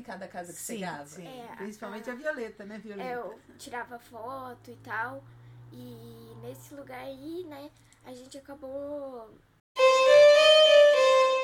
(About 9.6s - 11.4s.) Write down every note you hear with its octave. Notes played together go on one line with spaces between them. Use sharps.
C5
D5
D#5
D5
C5